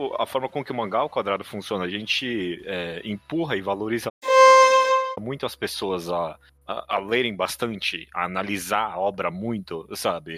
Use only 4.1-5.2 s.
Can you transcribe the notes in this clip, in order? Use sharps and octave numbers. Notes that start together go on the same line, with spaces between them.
C5